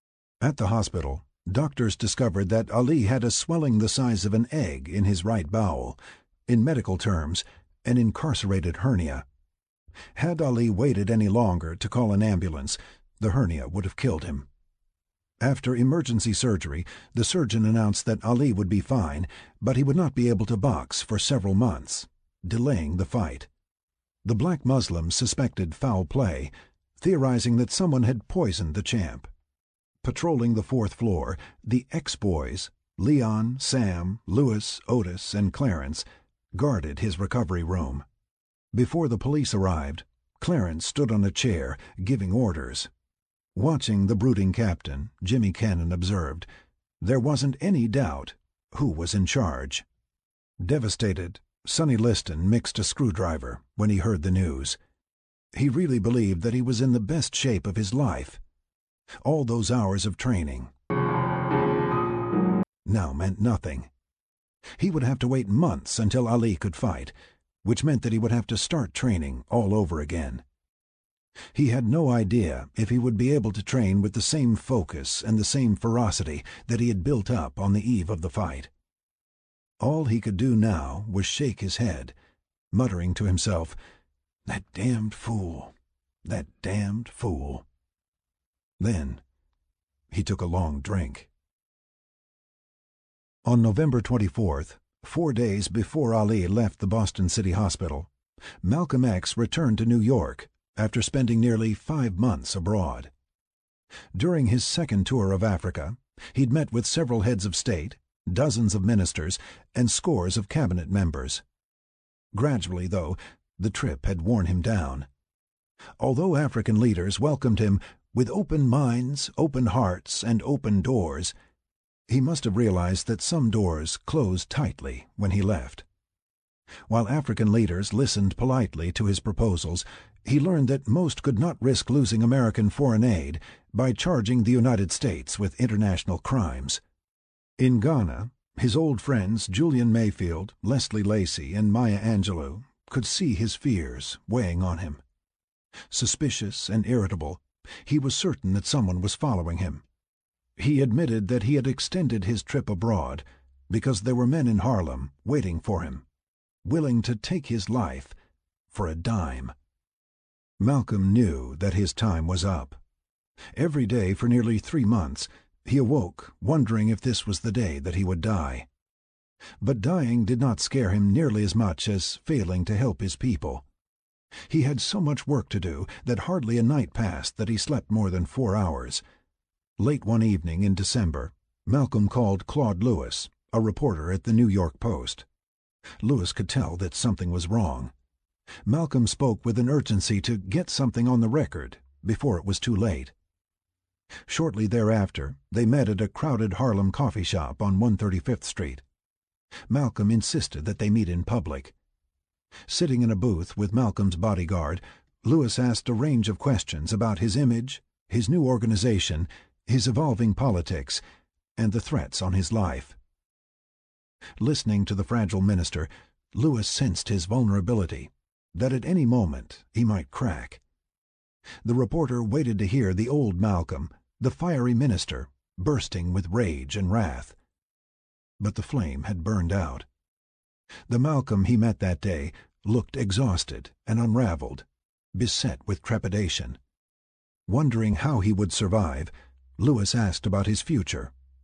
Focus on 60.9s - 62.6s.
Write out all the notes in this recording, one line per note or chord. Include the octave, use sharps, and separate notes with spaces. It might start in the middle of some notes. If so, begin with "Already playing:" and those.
Already playing: F1 D#2 C#3 F3 C#6
F1
D#2 C#3 F3
A#1 D#6
G#2 D#3 F#3 A#3